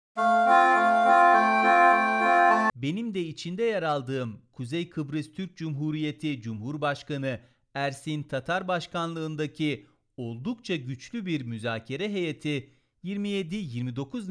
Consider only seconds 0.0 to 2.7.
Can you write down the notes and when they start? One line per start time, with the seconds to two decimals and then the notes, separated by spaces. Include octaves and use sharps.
0.17 A3 F5
0.46 C4 F4
0.75 A3
1.05 C4 F4
1.33 A3 G5
1.63 C4 F4
1.91 A3
2.20 C4 F4
2.49 A3 A5